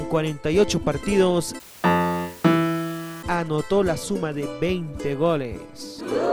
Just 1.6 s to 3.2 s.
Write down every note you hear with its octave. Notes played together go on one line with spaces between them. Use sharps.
F2
E3